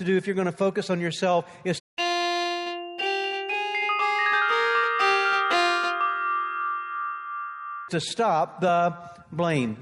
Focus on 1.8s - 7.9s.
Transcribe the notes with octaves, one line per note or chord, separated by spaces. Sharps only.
F4 F7
G4 F7
F7
G#4 D#7
C7
D#6
G#4 D6
A#6
G#6
G6
F6
A#4 D#6
D6
G4 D#6
F6
F4 F6
D6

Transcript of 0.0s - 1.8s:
do if you're going to focus on yourself is